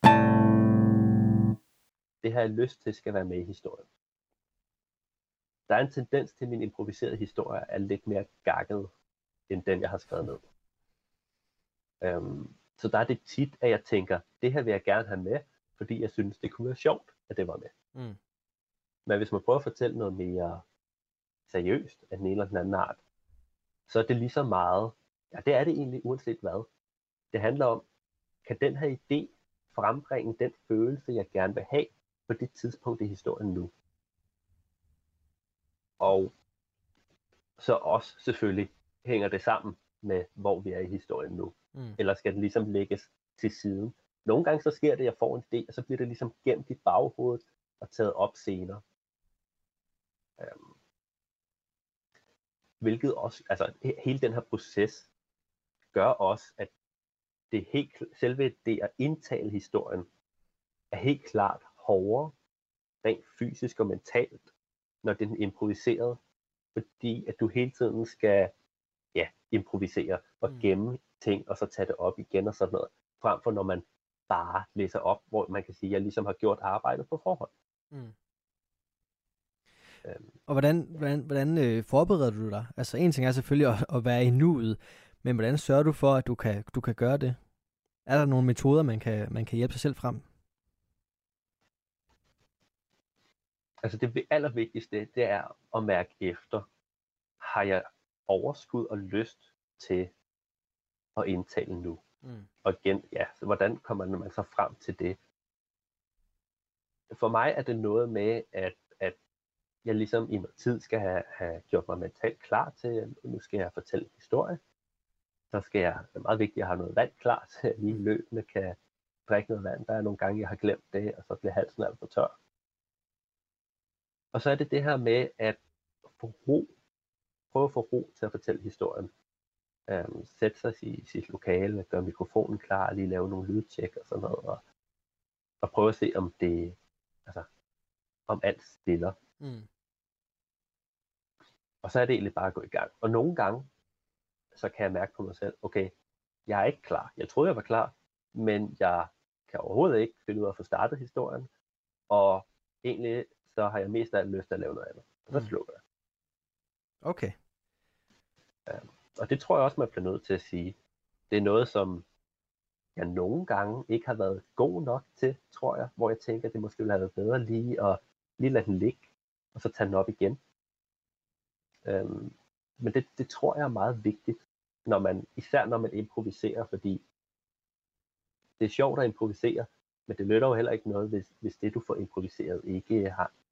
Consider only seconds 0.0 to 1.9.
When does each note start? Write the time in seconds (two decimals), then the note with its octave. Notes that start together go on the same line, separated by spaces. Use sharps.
0.04 C2 A2 A5